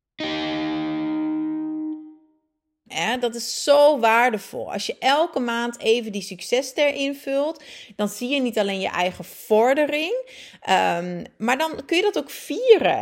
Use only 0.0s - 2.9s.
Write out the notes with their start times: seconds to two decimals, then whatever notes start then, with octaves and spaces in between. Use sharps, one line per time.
0.20 D#4 G4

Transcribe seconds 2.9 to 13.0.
Hè? Dat is zo waardevol. Als je elke maand even die successter invult, dan zie je niet alleen je eigen vordering, um, maar dan kun je dat ook vieren.